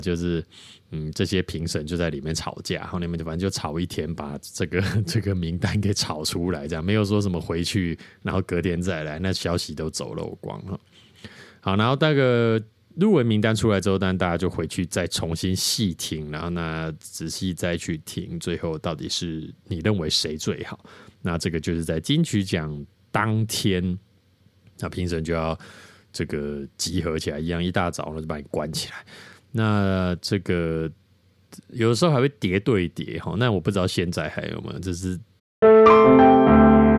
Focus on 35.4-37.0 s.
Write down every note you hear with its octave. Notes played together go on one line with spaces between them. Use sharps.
A3
D6
C6
C3
G5
D2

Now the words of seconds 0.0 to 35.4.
就是嗯，这些评审就在里面吵架，然后你们反正就吵一天，把这个 这个名单给吵出来，这样没有说什么回去，然后隔天再来，那消息都走漏光了。好，然后那个。入围名单出来之后，但大家就回去再重新细听，然后那仔细再去听，最后到底是你认为谁最好？那这个就是在金曲奖当天，那评审就要这个集合起来，一样一大早呢就把你关起来。那这个有的时候还会叠对叠哈，那我不知道现在还有没有，就是